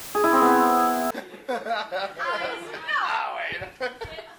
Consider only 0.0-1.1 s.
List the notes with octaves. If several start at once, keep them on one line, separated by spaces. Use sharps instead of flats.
G#4
E4
C4
B3